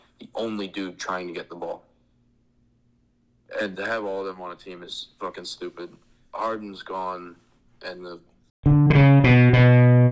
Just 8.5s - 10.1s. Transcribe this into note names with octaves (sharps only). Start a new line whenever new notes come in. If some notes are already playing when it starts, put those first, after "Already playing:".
D3
D3
C#3
B2
B2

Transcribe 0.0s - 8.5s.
the only dude trying to get the ball. And to have all of them on a team is fucking stupid. Harden's gone, and the